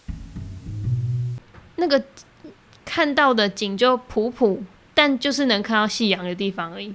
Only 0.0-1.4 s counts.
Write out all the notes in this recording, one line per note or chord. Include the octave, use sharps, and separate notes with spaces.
C#4
F#2
G#2
B2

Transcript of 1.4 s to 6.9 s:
那个看到的景就普普，但就是能看到夕阳的地方而已。